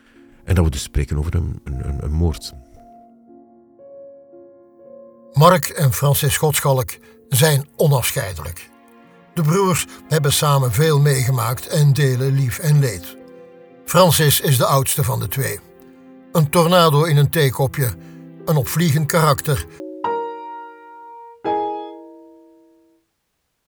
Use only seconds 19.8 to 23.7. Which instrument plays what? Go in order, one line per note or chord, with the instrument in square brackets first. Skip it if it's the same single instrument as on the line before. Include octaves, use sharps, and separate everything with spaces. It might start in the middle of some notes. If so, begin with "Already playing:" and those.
Already playing: [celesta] D#4 F#4 C#5
[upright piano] A#4 A#5
[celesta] E4 A#4 D#5 A#5 [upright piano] G#4 G#5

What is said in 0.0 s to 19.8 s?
En dat we dus spreken over een, een, een moord. Mark en Francis Godschalk zijn onafscheidelijk. De broers hebben samen veel meegemaakt en delen lief en leed. Francis is de oudste van de twee. Een tornado in een theekopje, een opvliegend karakter